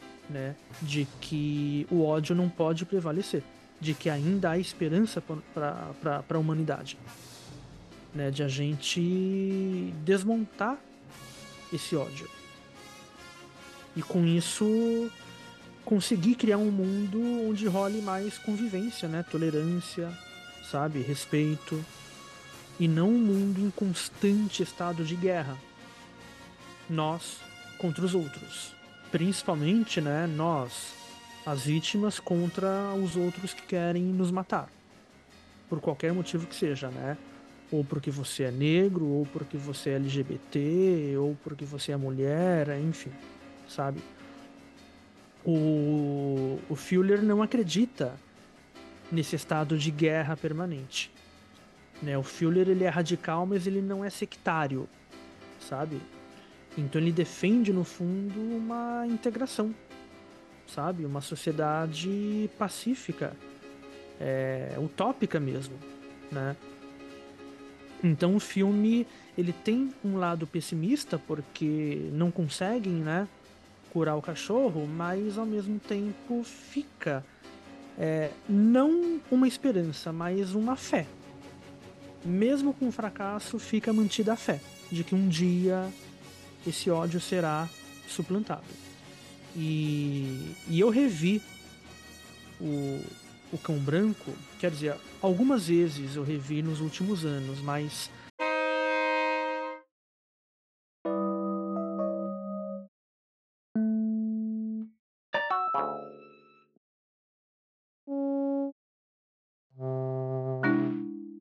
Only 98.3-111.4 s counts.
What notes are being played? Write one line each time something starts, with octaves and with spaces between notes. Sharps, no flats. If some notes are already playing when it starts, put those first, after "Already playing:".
D#4 C5
G3 E4 B4 D5 D#6
E5
C#5 D#5
A3
D5 A#5
F#4 E6
D2 C#3
C#4
C3
G#3 D4 E4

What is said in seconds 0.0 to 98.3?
né? De que o ódio não pode prevalecer. De que ainda há esperança para a humanidade. Né? De a gente desmontar esse ódio. E com isso conseguir criar um mundo onde role mais convivência, né? Tolerância, sabe? Respeito. E não um mundo em constante estado de guerra. Nós contra os outros. Principalmente, né? Nós, as vítimas, contra os outros que querem nos matar. Por qualquer motivo que seja, né? Ou porque você é negro, ou porque você é LGBT, ou porque você é mulher, enfim, sabe? O, o Fuller não acredita nesse estado de guerra permanente. Né? O Fuller ele é radical, mas ele não é sectário, sabe? Então ele defende no fundo uma integração, sabe? Uma sociedade pacífica, é, utópica mesmo, né? Então o filme ele tem um lado pessimista porque não conseguem, né? curar o cachorro, mas ao mesmo tempo fica é, não uma esperança, mas uma fé. Mesmo com o fracasso, fica mantida a fé de que um dia esse ódio será suplantado. E, e eu revi o, o Cão Branco, quer dizer, algumas vezes eu revi nos últimos anos, mas